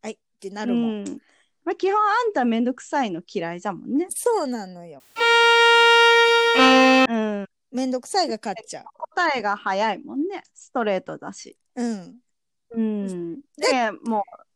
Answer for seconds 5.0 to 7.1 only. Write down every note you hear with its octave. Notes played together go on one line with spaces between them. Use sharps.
A#4
C4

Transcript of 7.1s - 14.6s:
うん。めんどくさいが勝っちゃう。答えが早いもんね。ストレートだし。うん。うん。で、もう、